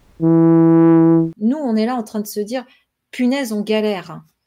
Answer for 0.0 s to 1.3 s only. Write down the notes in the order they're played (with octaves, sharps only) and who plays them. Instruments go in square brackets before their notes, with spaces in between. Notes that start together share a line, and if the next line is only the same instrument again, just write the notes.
[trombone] E3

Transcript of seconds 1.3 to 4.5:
Nous, on est là en train de se dire, punaise, on galère.